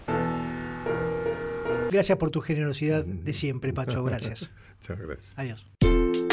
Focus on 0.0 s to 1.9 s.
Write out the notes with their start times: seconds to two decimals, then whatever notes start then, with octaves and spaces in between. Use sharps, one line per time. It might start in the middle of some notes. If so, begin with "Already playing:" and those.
0.08 E2 B2 A4
0.86 E2 B2 A#4
1.26 A#4
1.65 B2 A#4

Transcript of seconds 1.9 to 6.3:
Gracias por tu generosidad de siempre, Pacho. Gracias. Muchas gracias. Adiós.